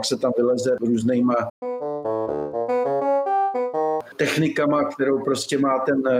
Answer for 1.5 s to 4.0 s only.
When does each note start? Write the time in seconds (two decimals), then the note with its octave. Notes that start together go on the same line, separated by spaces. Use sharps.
1.62 B3
1.81 D3
2.04 A2
2.28 D2
2.53 A#2
2.69 B3
2.85 C#3
3.01 C#4
3.26 G4
3.54 B3
3.73 D#3